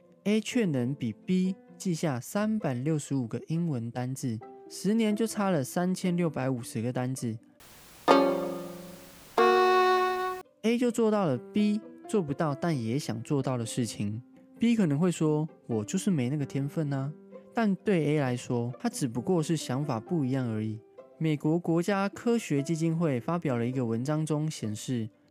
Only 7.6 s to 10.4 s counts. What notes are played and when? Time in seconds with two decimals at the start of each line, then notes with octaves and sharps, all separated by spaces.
8.08 F3 G3 C#4
9.38 A#3 F#4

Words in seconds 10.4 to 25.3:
A 就做到了 B 做不到但也想做到的事情。B 可能会说：“我就是没那个天分啊。” 但对 A 来说，他只不过是想法不一样而已。美国国家科学基金会发表了一个文章中显示，